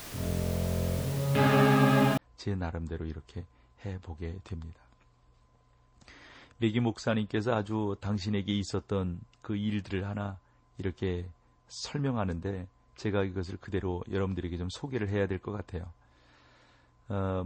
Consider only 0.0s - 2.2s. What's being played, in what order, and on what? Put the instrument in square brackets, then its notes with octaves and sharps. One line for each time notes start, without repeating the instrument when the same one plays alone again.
[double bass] F1
C#3
[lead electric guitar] C3 [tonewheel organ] G#3 C#4 G#4